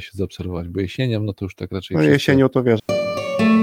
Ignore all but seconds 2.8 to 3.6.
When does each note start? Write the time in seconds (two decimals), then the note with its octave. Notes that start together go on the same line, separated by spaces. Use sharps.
2.89 D5
3.17 C#5
3.39 A3